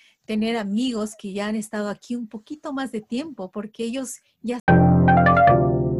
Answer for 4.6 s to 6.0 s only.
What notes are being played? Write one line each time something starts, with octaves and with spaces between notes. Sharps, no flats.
F1 F2 C3 F3 D4 G5
G5
F5
D5
F5
D2 C3 F3 D5